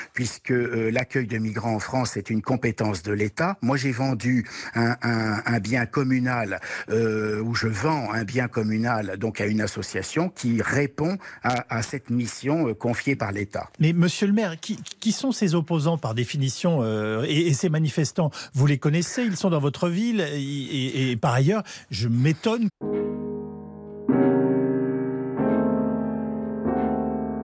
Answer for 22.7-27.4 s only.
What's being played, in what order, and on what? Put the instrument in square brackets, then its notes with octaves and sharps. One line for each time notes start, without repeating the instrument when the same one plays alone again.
[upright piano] E2 D#3 G#3 D#4
C3 D#3 F#3 C#4
E2 D#3 A3 C4 D#4
D#2 D#3 A3 C4 F#4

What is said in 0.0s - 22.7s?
puisque euh, l'accueil de migrants en France est une compétence de l'État. Moi, j'ai vendu un, un, un, bien communal, euh, ou je vends un bien communal, donc à une association qui répond à, à cette mission euh, confiée par l'État. Mais Monsieur le maire, qui, qui, sont ces opposants par définition euh, et, et, ces manifestants? Vous les connaissez Ils sont dans votre ville et, et, et par ailleurs, je m'étonne